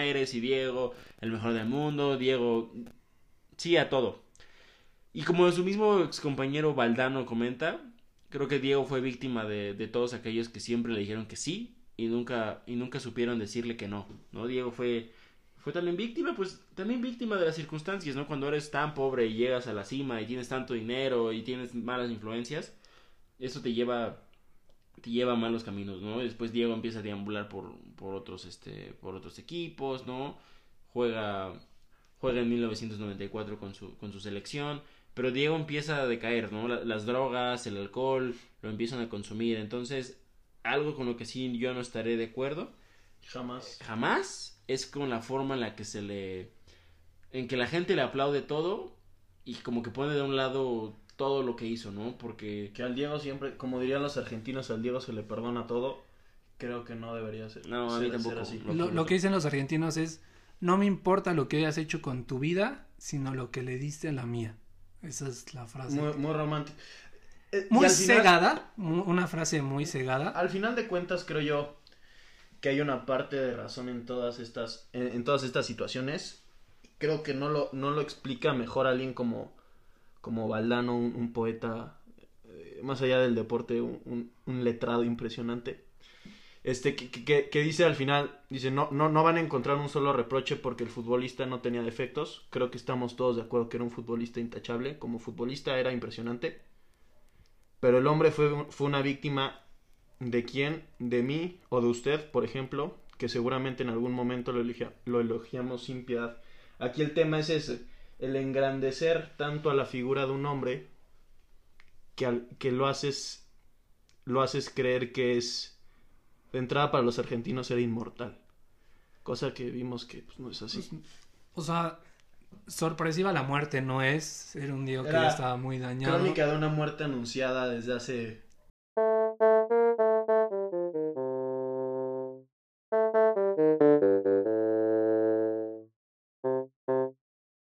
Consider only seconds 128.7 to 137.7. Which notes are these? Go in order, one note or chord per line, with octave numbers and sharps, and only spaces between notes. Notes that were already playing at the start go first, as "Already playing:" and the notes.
A3
A3
A#3
A3
A3
G3
F3
D#3
C3
A3
A3
G3
D#3
D3
G2
G2
A2
C3
C3